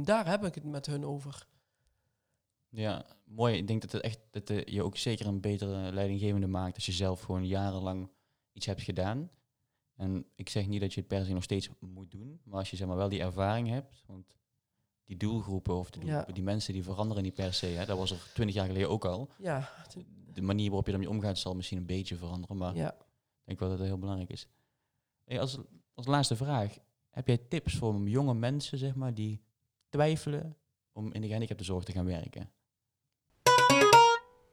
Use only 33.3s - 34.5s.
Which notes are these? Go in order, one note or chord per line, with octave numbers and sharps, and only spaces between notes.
B4
B4
C#4
G#4
A#4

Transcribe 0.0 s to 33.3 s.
Daar heb ik het met hun over. Ja, mooi. Ik denk dat het echt dat eh, je ook zeker een betere leidinggevende maakt als je zelf gewoon jarenlang iets hebt gedaan. En ik zeg niet dat je het per se nog steeds moet doen, maar als je zeg maar wel die ervaring hebt, want die doelgroepen of de Ja. die mensen die veranderen niet per se. Hè. Dat was er twintig jaar geleden ook al. Ja, De manier waarop je ermee omgaat zal misschien een beetje veranderen, maar ja. ik denk wel dat dat heel belangrijk is. Hey, als, als laatste vraag, heb jij tips voor jonge mensen zeg maar, die twijfelen om in de gehandicaptenzorg te gaan werken?